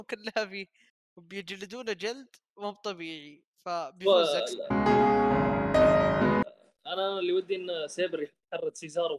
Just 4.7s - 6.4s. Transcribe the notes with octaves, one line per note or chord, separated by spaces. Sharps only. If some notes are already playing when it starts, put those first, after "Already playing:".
Already playing: C#2 B2 G#3 C#4
C#2 B2 G#3 C#4 G#4
G#1 F#2 C#3
G#1 F#2 C#3 D#5
B2 G#3 B3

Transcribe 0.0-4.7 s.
كلها فيه. وبيجلدونه جلد مو طبيعي فبيفوز